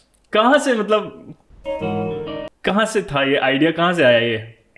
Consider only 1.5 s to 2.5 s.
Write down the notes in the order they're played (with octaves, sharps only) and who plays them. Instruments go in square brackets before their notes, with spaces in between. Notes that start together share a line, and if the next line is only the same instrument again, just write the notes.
[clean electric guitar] D#4 [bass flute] C#5
[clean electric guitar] G#2 E3 F#4 [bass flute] A#4
[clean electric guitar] D3
D#4 D5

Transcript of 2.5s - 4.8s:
कहाँ से था ये आइडिया कहाँ से आया ये?